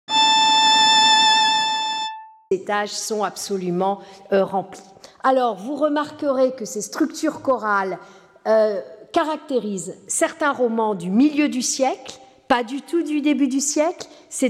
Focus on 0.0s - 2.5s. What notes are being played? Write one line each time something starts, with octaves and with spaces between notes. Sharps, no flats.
A5 A6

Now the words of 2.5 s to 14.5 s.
étages sont absolument remplis. Alors, vous remarquerez que ces structures chorales caractérisent certains romans du milieu du siècle, pas du tout du début du siècle, c'est